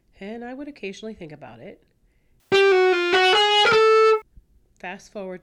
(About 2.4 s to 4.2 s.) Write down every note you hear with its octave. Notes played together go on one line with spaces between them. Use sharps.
G4
F#4
F4
F#4
G#4
A#4
A4